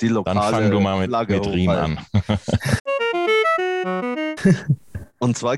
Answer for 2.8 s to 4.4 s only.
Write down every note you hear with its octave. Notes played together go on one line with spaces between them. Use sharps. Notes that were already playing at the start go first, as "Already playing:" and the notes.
C#5
A#4
F4
A4
E5
F#4
F#3
B3
D#4